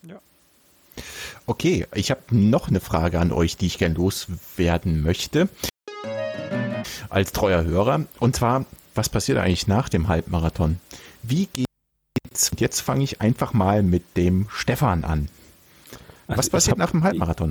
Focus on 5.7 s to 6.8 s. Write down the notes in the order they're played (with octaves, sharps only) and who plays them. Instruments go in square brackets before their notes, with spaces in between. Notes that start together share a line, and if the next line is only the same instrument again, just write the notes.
[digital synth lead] G#4
[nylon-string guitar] A2 [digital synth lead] C#5
[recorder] D#5
[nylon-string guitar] G2 D#3
[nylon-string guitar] D2 B2 G#3 [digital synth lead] G3 [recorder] D5
[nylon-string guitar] D#2 A2 [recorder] D#5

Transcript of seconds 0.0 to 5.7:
Ja. Okay, ich habe noch eine Frage an euch, die ich gern loswerden möchte,